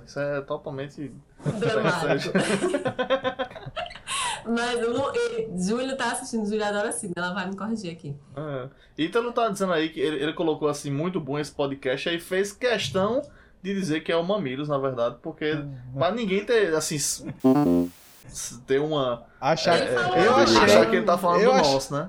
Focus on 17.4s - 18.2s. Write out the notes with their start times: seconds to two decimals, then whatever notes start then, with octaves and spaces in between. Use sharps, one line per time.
17.44 C3
17.55 D3
17.65 F2